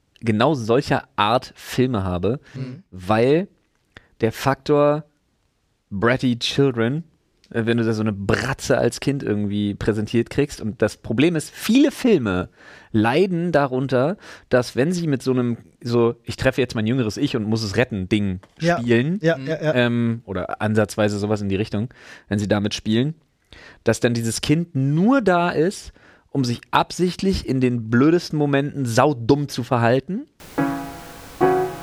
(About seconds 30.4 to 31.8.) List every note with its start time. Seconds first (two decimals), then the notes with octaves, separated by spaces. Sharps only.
30.58 C#3 E3 C#4
31.41 C#3 E3 C#4 F#4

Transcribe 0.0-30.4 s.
genau solcher Art Filme habe, Mhm. weil der Faktor Bratty Children, äh, wenn du da so eine Bratze als Kind irgendwie präsentiert kriegst. Und das Problem ist, viele Filme leiden darunter, dass wenn sie mit so einem, so, ich treffe jetzt mein jüngeres Ich und muss es retten, Ding Ja. spielen, Ja, ja, ja. ähm, oder ansatzweise sowas in die Richtung, wenn sie damit spielen, dass dann dieses Kind nur da ist, um sich absichtlich in den blödesten Momenten saudumm zu verhalten.